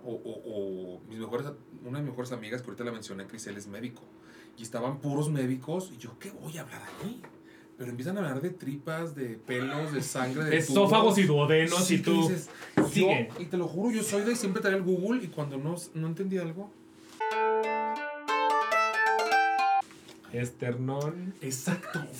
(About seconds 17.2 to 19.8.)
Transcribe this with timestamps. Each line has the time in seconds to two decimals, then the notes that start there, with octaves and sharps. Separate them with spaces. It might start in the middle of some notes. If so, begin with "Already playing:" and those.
Already playing: A4 B4
17.31 A3
17.63 D4
17.96 D4
18.28 A4 C5
18.50 D5
18.61 A3
18.72 E5
18.93 A3 A5
19.06 G5
19.19 F5
19.26 E4
19.31 G5
19.59 F4